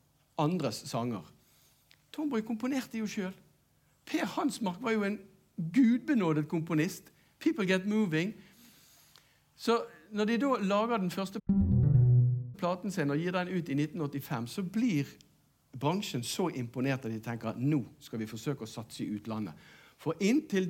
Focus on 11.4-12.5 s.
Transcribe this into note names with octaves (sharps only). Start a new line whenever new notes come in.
G3
F2
B2
D3
B2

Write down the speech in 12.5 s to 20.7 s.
platen sin og gir den ut i 1985, så blir bransjen så imponert at de tenker at nå skal vi forsøke å satse i utlandet. For inntil